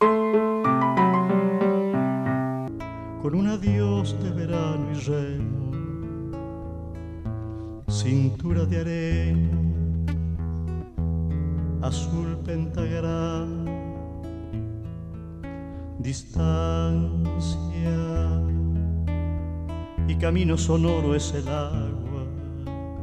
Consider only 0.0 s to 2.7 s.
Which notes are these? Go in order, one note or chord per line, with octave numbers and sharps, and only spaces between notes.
A3 C6
A3
C3 D6
B5
F#3 B5
C6
G3
G3
C3
C3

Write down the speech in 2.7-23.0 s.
con un adiós de verano y remo, cintura de arena, azul pentagrama, distancia y camino sonoro es el agua.